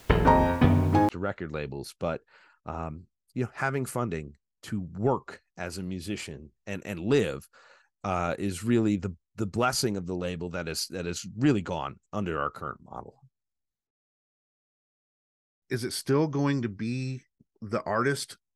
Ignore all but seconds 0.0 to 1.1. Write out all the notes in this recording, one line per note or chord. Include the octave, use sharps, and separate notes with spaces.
D#1 A#1 A2
F2 D#5 A#5
G1 F#2 D#3 B3
G#2 D#4 G#5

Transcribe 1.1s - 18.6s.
to record labels but um, you know having funding to work as a musician and and live uh, is really the the blessing of the label that is that is really gone under our current model. Is it still going to be the artist